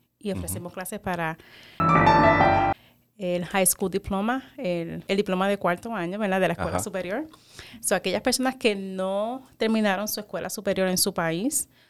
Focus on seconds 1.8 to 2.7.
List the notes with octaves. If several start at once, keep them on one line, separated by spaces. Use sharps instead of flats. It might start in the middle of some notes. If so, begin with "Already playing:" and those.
Already playing: G1 G2 E3 E6
D6
G1
A5
G2
E5
G1 G5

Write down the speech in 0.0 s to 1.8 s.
y ofrecemos clases para